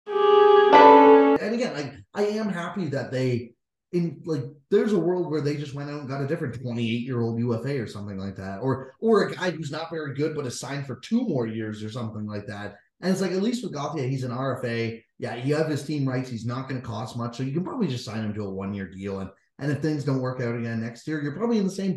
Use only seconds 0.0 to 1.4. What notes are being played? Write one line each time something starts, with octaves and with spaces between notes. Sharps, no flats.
G4 G#4
C#4 D4 A4 B4 B5